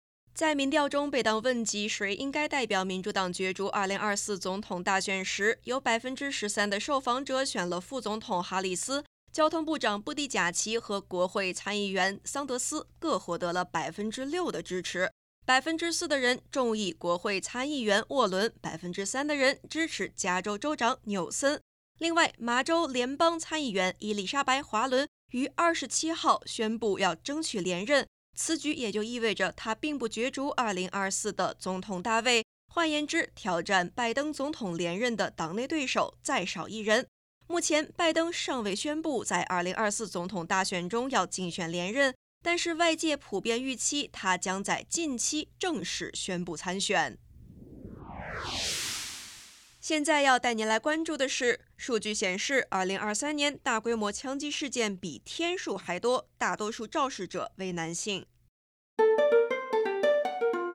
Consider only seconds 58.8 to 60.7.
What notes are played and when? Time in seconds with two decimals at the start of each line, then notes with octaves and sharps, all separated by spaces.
58.99 A4
59.18 D5
59.32 A#4
59.50 C5
59.73 A4
59.85 G4
60.03 D5
60.25 F#5
60.41 A#4
60.53 F4